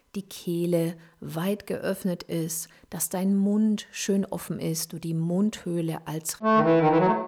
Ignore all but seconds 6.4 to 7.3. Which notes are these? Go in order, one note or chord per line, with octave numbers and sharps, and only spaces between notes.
A3
D#3
E3
D#3
E3
F#3
A3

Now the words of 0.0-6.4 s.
die Kehle weit geöffnet ist, dass dein Mund schön offen ist, du die Mundhöhle als